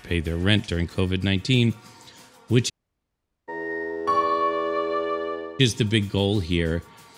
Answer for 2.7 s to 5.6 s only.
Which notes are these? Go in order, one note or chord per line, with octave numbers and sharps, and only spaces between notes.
E2 A#5
D5 C#6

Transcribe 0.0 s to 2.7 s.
pay their rent during covid-19 which